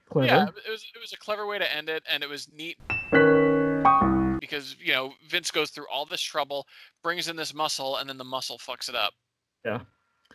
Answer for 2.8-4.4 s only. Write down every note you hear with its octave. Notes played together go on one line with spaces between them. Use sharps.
E7
D#3 C#4 B4 F#6 B6
G5 C#6 D#6
C2